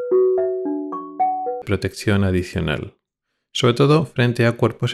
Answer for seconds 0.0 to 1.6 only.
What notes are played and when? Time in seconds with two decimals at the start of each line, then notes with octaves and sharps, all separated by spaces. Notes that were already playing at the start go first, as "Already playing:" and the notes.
Already playing: B4
0.11 F#4
0.38 E5
0.65 D4
0.92 C#6
1.20 F#5
1.46 B4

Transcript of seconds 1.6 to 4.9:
protección adicional, sobre todo frente a cuerpos